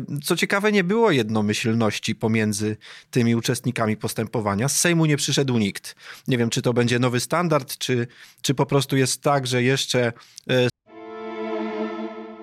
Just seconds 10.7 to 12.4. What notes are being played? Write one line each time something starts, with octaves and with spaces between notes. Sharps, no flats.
A3 E4 F4 A4